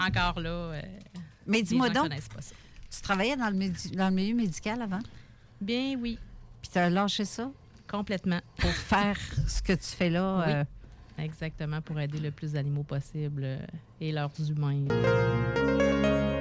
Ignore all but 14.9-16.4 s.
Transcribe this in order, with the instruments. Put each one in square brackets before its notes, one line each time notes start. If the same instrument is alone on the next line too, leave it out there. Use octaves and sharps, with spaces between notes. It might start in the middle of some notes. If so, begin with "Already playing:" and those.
Already playing: [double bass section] C2 A#2 F3 A#3 [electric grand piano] G#4 A#4
[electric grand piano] C5
A#4
[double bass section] C#2 C#3 G#3 C#4 [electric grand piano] A#4
[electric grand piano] C5
C#5
C#5
D#5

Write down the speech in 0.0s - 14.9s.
encore là, euh, Mais dis-moi donc, connaissent pas ça. tu travaillais dans le, dans le milieu médical avant? Bien oui, Puis tu as lâché ça? Complètement. pour faire ce que tu fais là? Oui. euh, Exactement, pour aider le plus d'animaux possible euh, et leurs humains.